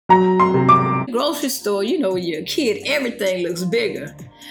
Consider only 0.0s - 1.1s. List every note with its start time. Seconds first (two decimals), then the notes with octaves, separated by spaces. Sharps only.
0.09 F#3 A#5
0.40 C6
0.54 C3
0.69 D6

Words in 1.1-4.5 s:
grocery store, you know, when you're a kid, everything looks bigger.